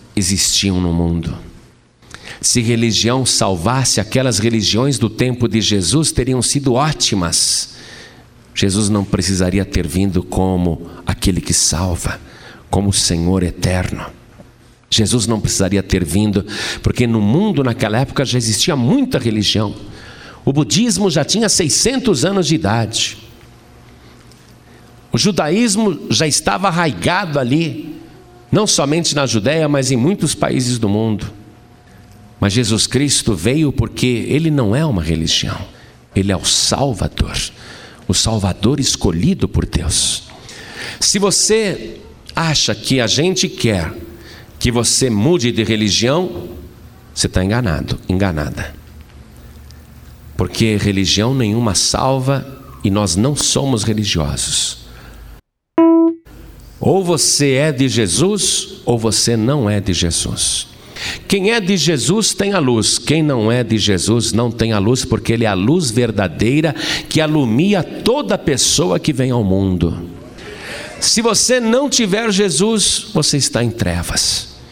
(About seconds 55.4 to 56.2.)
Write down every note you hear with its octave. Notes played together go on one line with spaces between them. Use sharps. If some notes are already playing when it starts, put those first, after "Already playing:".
E4